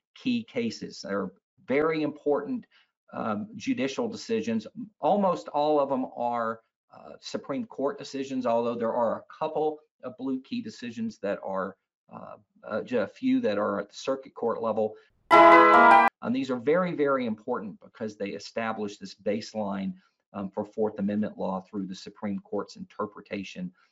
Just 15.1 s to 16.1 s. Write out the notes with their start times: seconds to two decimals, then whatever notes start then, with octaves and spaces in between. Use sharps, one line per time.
15.31 G#3 E4 B5
15.52 B4
15.73 A#3
15.91 G5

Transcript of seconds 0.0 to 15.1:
key cases. They're very important um, judicial decisions. Almost all of them are uh, Supreme Court decisions, although there are a couple of blue key decisions that are uh, uh, a few that are at the circuit court level.